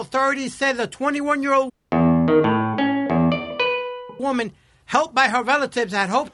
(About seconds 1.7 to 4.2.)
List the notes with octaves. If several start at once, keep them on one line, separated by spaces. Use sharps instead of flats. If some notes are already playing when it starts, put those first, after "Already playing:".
E2
D#3
A2
C#4
E2
D5
B4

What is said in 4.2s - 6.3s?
woman, helped by her relatives, had hoped